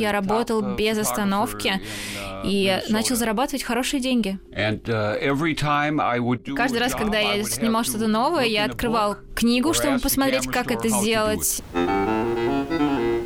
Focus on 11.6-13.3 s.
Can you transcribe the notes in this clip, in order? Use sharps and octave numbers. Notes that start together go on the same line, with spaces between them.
F2
G2
A2
A#2
A#2
C#3
E3
D3
C#3
A#2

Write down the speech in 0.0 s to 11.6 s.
я работал без остановки и начал зарабатывать хорошие деньги. Uh, Каждый раз, когда я снимал что-то новое, я открывал книгу, чтобы посмотреть, как это сделать,